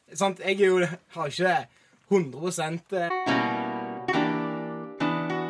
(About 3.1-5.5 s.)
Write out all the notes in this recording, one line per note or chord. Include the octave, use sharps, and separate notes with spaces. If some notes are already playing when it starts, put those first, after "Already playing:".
Already playing: F#4
B2 G3 A#3 C#4 E4
F#4
E3 A#3 D4 G4
E3 B3 D4
F#4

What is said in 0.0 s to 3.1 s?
Sant? Jeg jo, har ikke 100%